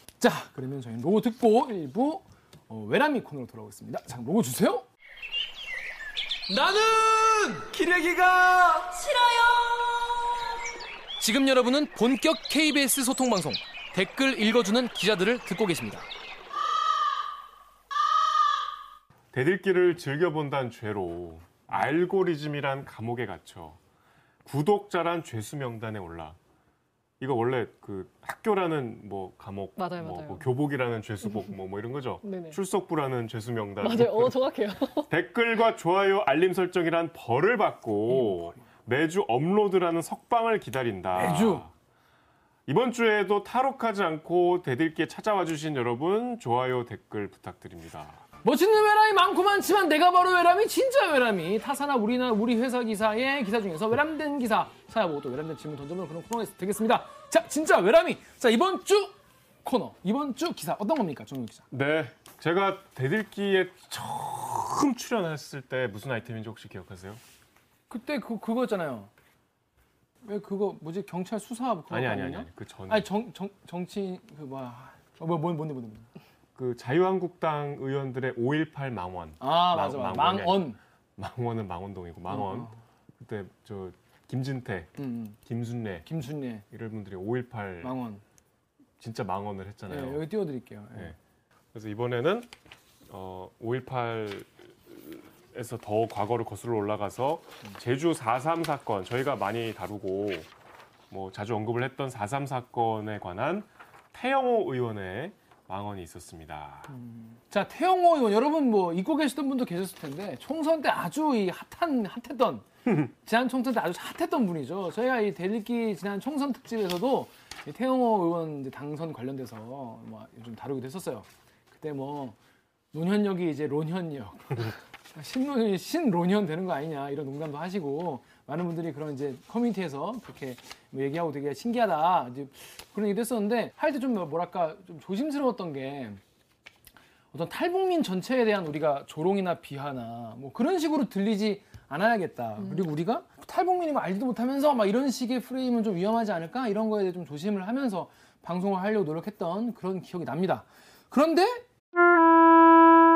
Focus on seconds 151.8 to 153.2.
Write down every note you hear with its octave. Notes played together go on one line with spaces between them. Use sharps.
F4
E4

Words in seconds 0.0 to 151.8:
자 그러면 저희 로고 듣고 일부 어, 외람이 코너로 돌아오겠습니다. 자 로고 주세요. 나는 기레기가 싫어요. 지금 여러분은 본격 KBS 소통 방송 댓글 읽어주는 기자들을 듣고 계십니다. 대들기를 즐겨본다는 죄로 알고리즘이란 감옥에 갇혀 구독자란 죄수 명단에 올라 이거 원래 그 학교라는 뭐 감옥 맞아요, 뭐, 맞아요. 뭐 교복이라는 죄수복 뭐, 뭐 이런 거죠 네네. 출석부라는 죄수 명단 맞아요. 어 정확해요. 댓글과 좋아요 알림 설정이란 벌을 받고 매주 업로드라는 석방을 기다린다 매주? 이번 주에도 탈옥하지 않고 대들기에 찾아와 주신 여러분 좋아요 댓글 부탁드립니다 멋있는 외람이 많고 많지만 내가 바로 외람이 진짜 외람이 타사나 우리나 우리 회사 기사의 기사 중에서 외람된 기사 찾아보고 또 외람된 질문 던져보는 그런 코너가 되겠습니다. 자 진짜 외람이 자 이번 주 코너 이번 주 기사 어떤 겁니까 정윤 기자? 네, 제가 대들기에 처음 출연했을 때 무슨 아이템인지 혹시 기억하세요? 그때 그 그거였잖아요. 왜 그거 뭐지 경찰 수사 그거 아니 아니 아니? 아니 그 전에 아니 정, 정 정치 그 뭐야 어, 뭐, 뭐 뭔데 뭔데 뭔데 그 자유한국당 의원들의 5.18 망원. 아 맞아 맞아 망언 망원은 망원동이고 망원. 어, 어. 그때 저 김진태, 음, 음. 김순례 김순례 이런 분들이 5.18 망언 진짜 망언을 네, 했잖아요. 여기 띄워드릴게요. 네. 네. 그래서 이번에는 어, 5.18에서 더 과거를 거슬러 올라가서 제주 4.3 사건 저희가 많이 다루고 뭐 자주 언급을 했던 4.3 사건에 관한 태영호 의원의 망언이 있었습니다. 자, 태영호 의원, 여러분 뭐 잊고 계시던 분도 계셨을 텐데, 총선 때 아주 이 핫한, 핫했던, 지난 총선 때 아주 핫했던 분이죠. 저희가 이 대리기 지난 총선 특집에서도 이 태영호 의원 당선 관련돼서 뭐 요즘 다루기도 했었어요. 그때 뭐, 노년역이 이제 론현역. 신노년이 신론현 되는 거 아니냐 이런 농담도 하시고 많은 분들이 그런 이제 커뮤니티에서 그렇게 뭐 얘기하고 되게 신기하다 이제 그런 얘기도 했었는데 할때좀 뭐랄까 좀 조심스러웠던 게 어떤 탈북민 전체에 대한 우리가 조롱이나 비하나 뭐 그런 식으로 들리지 않아야겠다. 그리고 우리가 탈북민이 뭐 알지도 못하면서 막 이런 식의 프레임은 좀 위험하지 않을까 이런 거에 대해 좀 조심을 하면서 방송을 하려고 노력했던 그런 기억이 납니다. 그런데